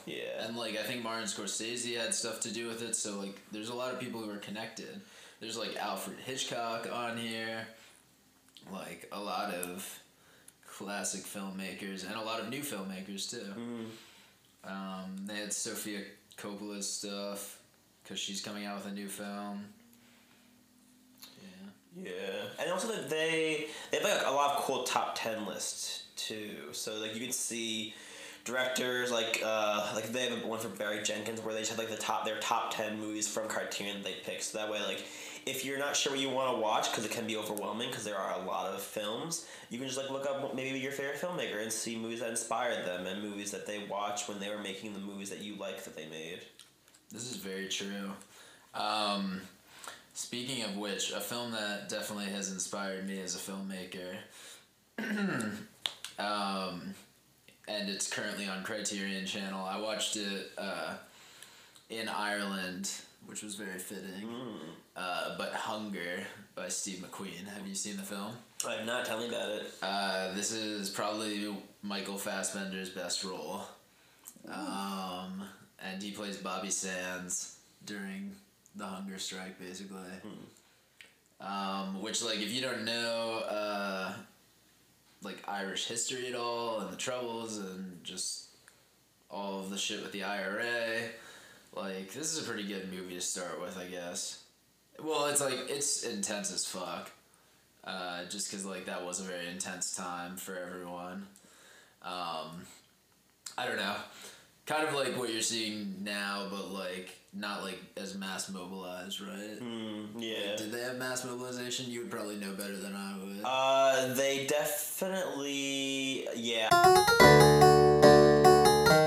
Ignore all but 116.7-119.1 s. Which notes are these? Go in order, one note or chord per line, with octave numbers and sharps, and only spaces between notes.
F4
F#4
G#4
A#4
D2 D3 B4
G#4
F#4
D2 D3
F#4
G#4
D#3 A#4